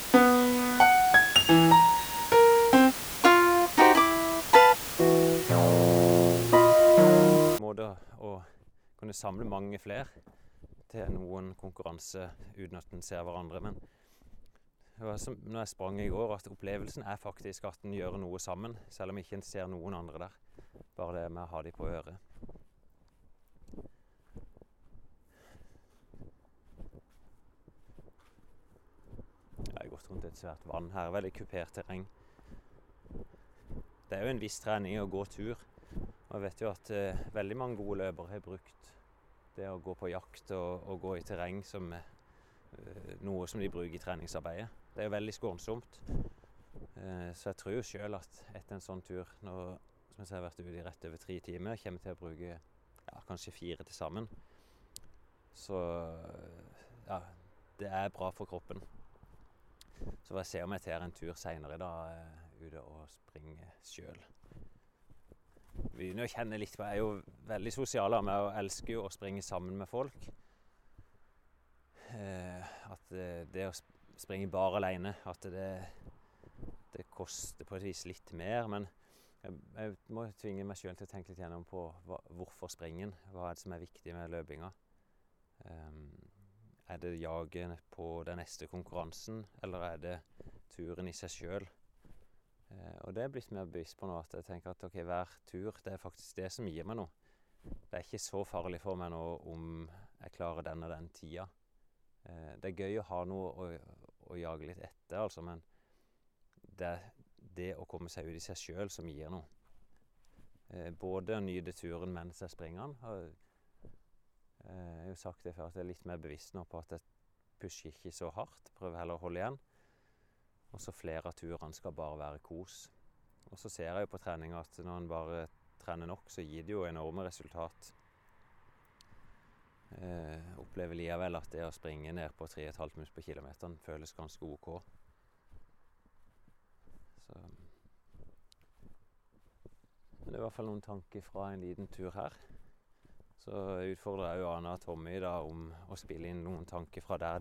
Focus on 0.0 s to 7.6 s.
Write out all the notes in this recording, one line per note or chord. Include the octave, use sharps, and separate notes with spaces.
B3
F#5
G#6
F7
E3
A#5
A#4
C4
F4 F5 C#6
D#4 F#4 G4 C5
E4 D6
B4 F5 A5 B5
E3 F#4
F2 A#2
F4 D#5 B5
D#3 F#3 F5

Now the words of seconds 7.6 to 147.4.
måte å, å kunne samle mange flere til noen konkurranse uten at en ser hverandre. Men som når jeg sprang i går, at opplevelsen er faktisk at en gjør noe sammen, selv om ikke en ser noen andre der. Bare det med å ha de på øret. Jeg har gått rundt et svært vann her. Veldig kupert terreng. Det er jo en viss trening å gå tur. Og jeg vet jo at eh, veldig mange gode løpere har brukt det å gå på jakt og, og gå i terreng som eh, noe som de bruker i treningsarbeidet. Det er jo veldig skånsomt. Eh, så jeg tror jo sjøl at etter en sånn tur, nå, som jeg har vært ute i rett over tre timer, kommer til å bruke ja, kanskje fire til sammen. Så ja, det er bra for kroppen. Så får jeg se om jeg tar en tur seinere i dag eh, ute og springer sjøl. Begynner å kjenne litt på Jeg er jo veldig sosial av meg og elsker jo å springe sammen med folk. Eh, at det å springe bare alene At det, det koster på et vis litt mer. Men jeg må tvinge meg sjøl til å tenke litt gjennom på hva, hvorfor springen. Hva er det som er viktig med løpinga? Um, er det jaget på den neste konkurransen, eller er det turen i seg sjøl? Eh, og det er blitt mer bevisst på nå at jeg tenker at ok, hver tur det er faktisk det som gir meg noe. Det er ikke så farlig for meg nå om jeg klarer den og den tida. Eh, det er gøy å ha noe å, å jage litt etter, altså, men det er det å komme seg ut i seg sjøl som gir noe. Eh, både å nyte turen mens jeg springer den. Eh, jeg har jo sagt det før at jeg er litt mer bevisst nå på at jeg pusher ikke så hardt. Prøver heller å holde igjen. Og så flere av turene skal bare være kos. Og så ser jeg jo på trening at når en bare trener nok, så gir det jo enorme resultat. Eh, opplever likevel at det å springe ned på 3,5 minutter på kilometeren føles ganske OK. Så Men det er i hvert fall noen tanker fra en liten tur her. Så utfordrer jeg jo Anna og Tommy da om å spille inn noen tanker fra der